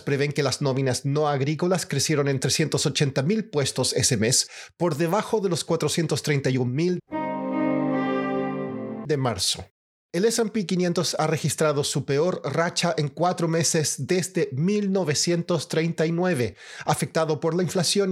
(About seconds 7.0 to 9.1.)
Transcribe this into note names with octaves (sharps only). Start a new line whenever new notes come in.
D3 G3 C4 D#4
D#4
G4
A#2 A3 C4